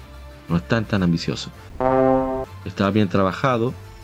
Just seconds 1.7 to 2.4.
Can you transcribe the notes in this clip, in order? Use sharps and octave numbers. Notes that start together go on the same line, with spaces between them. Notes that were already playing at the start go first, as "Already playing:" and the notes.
C3